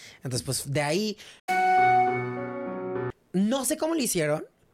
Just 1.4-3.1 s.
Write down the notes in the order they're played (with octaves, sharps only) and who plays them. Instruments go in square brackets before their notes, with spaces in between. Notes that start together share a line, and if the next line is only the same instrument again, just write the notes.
[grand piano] F#3 [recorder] F#5
[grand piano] B2
B2
C#4
F#3
B2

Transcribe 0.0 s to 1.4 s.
Entonces pues de ahí,